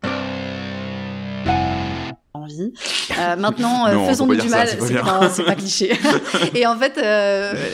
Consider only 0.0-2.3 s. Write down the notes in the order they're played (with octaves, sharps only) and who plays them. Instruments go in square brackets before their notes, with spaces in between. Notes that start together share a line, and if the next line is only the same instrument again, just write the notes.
[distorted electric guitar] C2 [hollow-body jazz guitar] G2 C4 D5
[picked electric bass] F1 [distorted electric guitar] A2 C3 [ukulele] E4 F#5 G#5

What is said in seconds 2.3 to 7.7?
envie. Euh, maintenant, euh, Non, faisons du mal. c'est pas pas cliché. et en fait, euh,